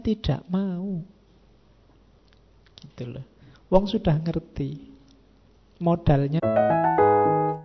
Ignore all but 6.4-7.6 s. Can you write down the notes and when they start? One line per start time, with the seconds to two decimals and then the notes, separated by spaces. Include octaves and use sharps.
6.42 A2 C#5 E5
6.56 D#5 F#5
6.70 E3 E5 G#5
6.84 F#5 A5
6.98 G#2 G#4 B4
7.25 D#3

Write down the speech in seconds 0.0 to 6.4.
tidak mau. Gitu loh. Wong sudah ngerti. Modalnya